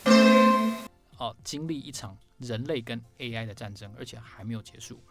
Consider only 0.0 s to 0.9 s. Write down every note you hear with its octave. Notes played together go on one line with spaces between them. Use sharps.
A3 B3 C5